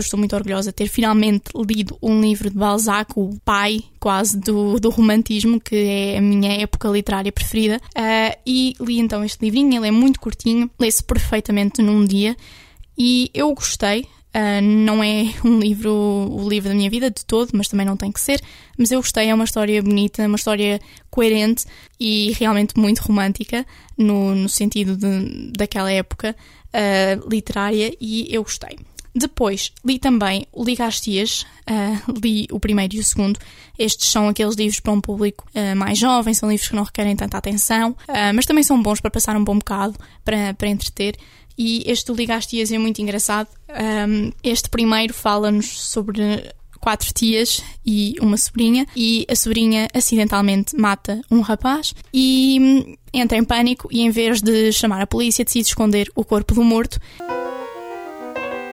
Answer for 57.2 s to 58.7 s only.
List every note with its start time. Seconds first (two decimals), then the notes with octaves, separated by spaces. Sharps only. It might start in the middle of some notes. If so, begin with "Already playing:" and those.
Already playing: F4
57.28 C4 B4
57.44 C#5
57.59 A#4
57.75 F4
57.90 G4
58.05 D#4
58.20 B3
58.35 B3 C5
58.43 C#5
58.51 G4 C5